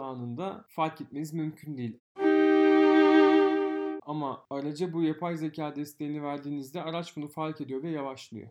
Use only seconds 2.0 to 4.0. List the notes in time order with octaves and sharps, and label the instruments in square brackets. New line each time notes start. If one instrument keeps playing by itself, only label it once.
[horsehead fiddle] D#4 G4